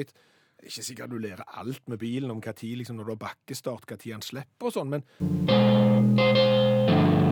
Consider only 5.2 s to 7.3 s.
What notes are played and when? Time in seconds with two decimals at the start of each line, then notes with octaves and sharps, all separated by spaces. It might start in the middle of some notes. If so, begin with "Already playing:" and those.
Already playing: F#2 D3 F3
5.48 B2 G#3 C5
6.18 C5
6.35 C5
6.88 G2 D3 F3 A3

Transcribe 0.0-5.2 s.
litt ikke sikkert du lærer alt med bilen om hva tid, liksom når du har bakkestart, hva tid han slipper og sånn, men,